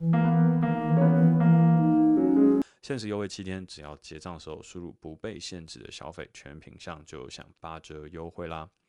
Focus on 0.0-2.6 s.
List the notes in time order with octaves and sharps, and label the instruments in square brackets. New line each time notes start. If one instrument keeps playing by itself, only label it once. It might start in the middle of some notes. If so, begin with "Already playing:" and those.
Already playing: [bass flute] E3
[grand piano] A#3
B3
[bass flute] D#3 [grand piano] A#3
[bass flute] E3
[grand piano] C#4
B3
[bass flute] E3
[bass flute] E3 [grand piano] A#3
[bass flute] D#4
[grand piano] F#3 [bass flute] C#4
[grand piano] G#3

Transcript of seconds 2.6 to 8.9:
限时优惠七天，只要结账的时候输入不被限制的消费，全品项就享八折优惠啦。